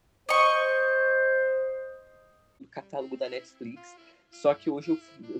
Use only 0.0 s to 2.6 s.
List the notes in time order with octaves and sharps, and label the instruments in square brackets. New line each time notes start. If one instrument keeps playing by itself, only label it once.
[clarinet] C5 [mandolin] D#5 C#6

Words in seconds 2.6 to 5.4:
do catálogo da Netflix. Só que hoje eu, eu